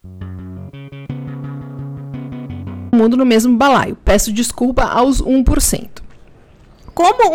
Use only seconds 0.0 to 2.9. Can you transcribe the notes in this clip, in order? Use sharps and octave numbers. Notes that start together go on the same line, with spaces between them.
F#2
F#2
F#2
C#3
C#3
C#3
C#3 B3
C#3
C#3
C#3
C#3
C#3
C#3 B3
C#3 B3
F#2 B3
F#2 B3